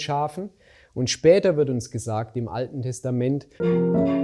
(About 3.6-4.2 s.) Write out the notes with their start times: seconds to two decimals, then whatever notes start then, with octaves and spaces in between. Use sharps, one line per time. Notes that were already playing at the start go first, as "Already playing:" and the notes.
Already playing: F3 A#4
3.72 C3
3.94 C#3 E5